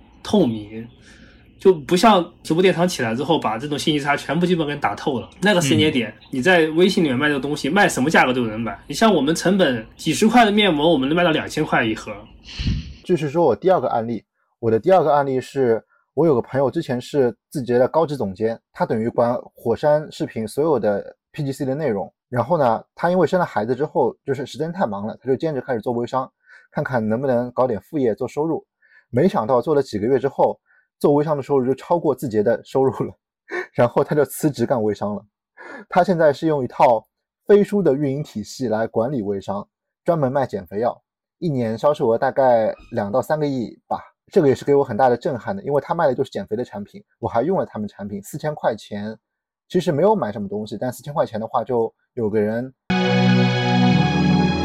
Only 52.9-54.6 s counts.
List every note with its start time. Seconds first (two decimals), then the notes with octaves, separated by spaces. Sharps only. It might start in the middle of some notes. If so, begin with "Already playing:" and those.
Already playing: B2 F#3 B3 F#5 G#5
53.12 G#5
53.86 E2 D3 F#3 G#5